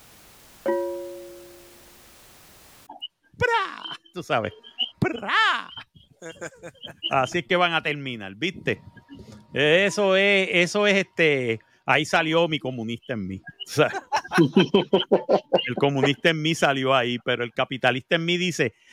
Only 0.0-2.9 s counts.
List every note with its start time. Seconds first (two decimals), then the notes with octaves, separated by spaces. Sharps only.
0.66 F4 C#5